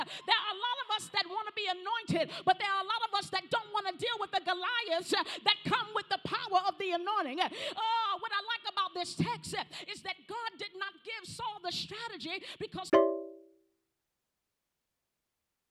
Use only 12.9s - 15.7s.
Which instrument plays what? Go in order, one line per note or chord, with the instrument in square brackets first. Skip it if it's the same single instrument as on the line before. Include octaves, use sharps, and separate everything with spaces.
[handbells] E4 G4 C#5 D5 E5 C6